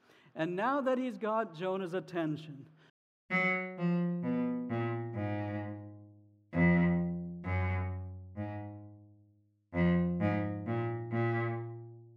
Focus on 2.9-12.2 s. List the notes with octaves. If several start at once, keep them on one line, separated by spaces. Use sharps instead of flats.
F#3
F3
B2
A#2
G#2
F2
F#2
G#2
F2
G#2
A#2
A#2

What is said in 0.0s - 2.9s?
And now that he's got Jonah's attention,